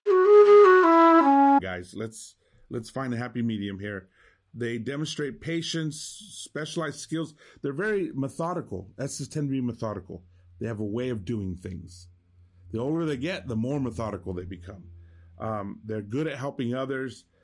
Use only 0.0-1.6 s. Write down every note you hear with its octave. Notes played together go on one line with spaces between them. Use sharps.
G#4
F#4
G#4
G#4
F#4
E4
C#4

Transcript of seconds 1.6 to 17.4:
guys, let's, let's find a happy medium here. They demonstrate patience, specialized skills. They're very methodical. S's tend to be methodical. They have a way of doing things. The older they get, the more methodical they become. Um, they're good at helping others.